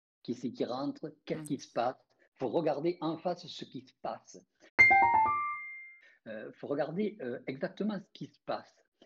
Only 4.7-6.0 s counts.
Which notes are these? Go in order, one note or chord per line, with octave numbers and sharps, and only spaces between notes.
C7
G5
A#5
A5
D6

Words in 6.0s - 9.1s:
Il euh, faut regarder euh, exactement ce qui se passe.